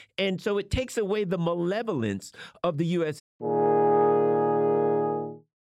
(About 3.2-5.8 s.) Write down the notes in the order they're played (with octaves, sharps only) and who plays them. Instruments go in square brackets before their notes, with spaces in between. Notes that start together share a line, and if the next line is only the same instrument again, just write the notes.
[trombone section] A#2 D#3 G#4